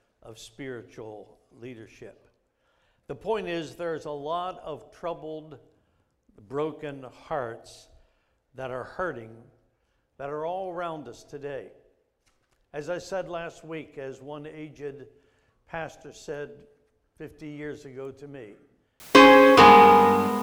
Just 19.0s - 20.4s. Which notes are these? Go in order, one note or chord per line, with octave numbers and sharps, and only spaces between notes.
C#4 G#4 C5
G2 G#3 B3 A#4